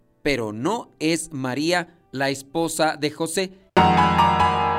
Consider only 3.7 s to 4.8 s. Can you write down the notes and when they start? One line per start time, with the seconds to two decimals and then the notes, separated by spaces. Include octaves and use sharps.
3.77 F2 D#3 G#3 F#5 A#5
3.97 G#5 B5
4.18 A#5 D6
4.40 G#5 B5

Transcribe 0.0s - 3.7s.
pero no es María, la esposa de José,